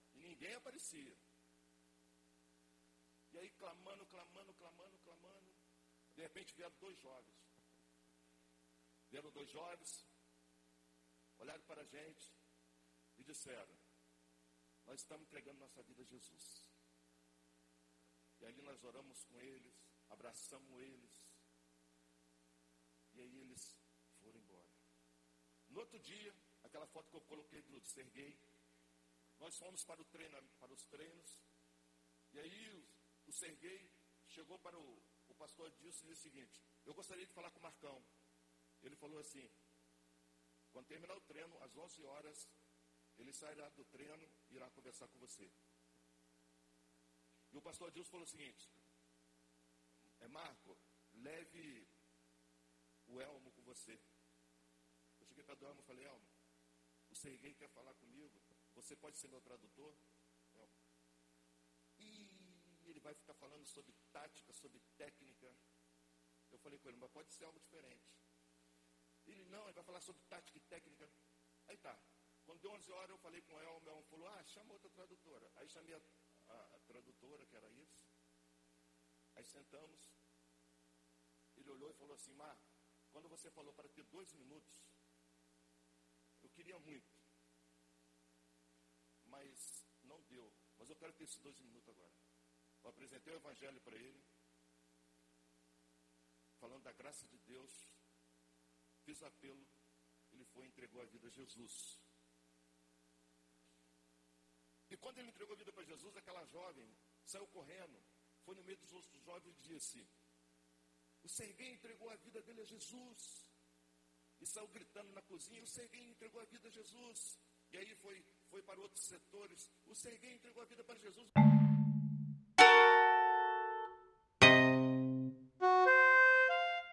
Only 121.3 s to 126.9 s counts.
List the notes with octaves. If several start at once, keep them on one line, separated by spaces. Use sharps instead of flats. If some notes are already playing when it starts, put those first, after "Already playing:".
D3 G#3 A3
F#4 A4 A#4
C3 D#5
F#4
C5
F5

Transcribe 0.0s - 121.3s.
E ninguém aparecia. E aí clamando, clamando, clamando, clamando. De repente vieram dois jovens. Vieram dois jovens, olharam para a gente e disseram: Nós estamos entregando nossa vida a Jesus. E ali nós oramos com eles, abraçamos eles. E aí eles foram embora. No outro dia, aquela foto que eu coloquei do Serguei, nós fomos para, o treino, para os treinos. E aí o Serguei chegou para o, o pastor Dilson e disse o seguinte: Eu gostaria de falar com o Marcão. Ele falou assim: Quando terminar o treino, às 11 horas, ele sairá do treino e irá conversar com você. E o pastor Dilson falou o seguinte: É Marco, leve o Elmo com você. Eu cheguei para o Elmo e falei: Elmo, o Serguei quer falar comigo, você pode ser meu tradutor? Não. E ele vai ficar falando sobre tática, sobre técnica. Eu falei com ele, mas pode ser algo diferente. Ele, não, ele vai falar sobre tática e técnica. Aí tá. Quando deu 11 horas, eu falei com ela, o meu falou, ah, chama outra tradutora. Aí chamei a, a, a tradutora, que era isso. Aí sentamos. Ele olhou e falou assim, Mar, quando você falou para ter dois minutos, eu queria muito. Mas não deu. Mas eu quero ter esses dois minutos agora. Eu apresentei o Evangelho para ele, falando da graça de Deus, fiz apelo, ele foi e entregou a vida a Jesus. E quando ele entregou a vida para Jesus, aquela jovem saiu correndo, foi no meio dos outros jovens e disse: O Serguei entregou a vida dele a Jesus. E saiu gritando na cozinha: O Serguei entregou a vida a Jesus. E aí foi, foi para outros setores: O Serguei entregou a vida para Jesus.